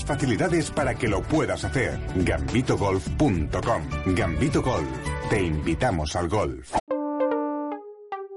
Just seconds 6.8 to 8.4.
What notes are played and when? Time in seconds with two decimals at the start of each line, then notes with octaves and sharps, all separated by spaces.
6.90 D4 C5
7.20 C5
7.31 A#4
7.72 G#4
8.12 G4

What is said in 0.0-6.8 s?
facilidades para que lo puedas hacer. Gambitogolf.com. Gambito Golf. Te invitamos al golf.